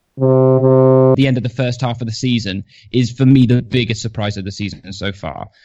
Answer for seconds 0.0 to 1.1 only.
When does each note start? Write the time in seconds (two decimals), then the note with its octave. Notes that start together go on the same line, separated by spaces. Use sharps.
0.19 C3
0.61 C3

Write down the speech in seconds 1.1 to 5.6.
the end of the first half of the season is for me the biggest surprise of the season so far.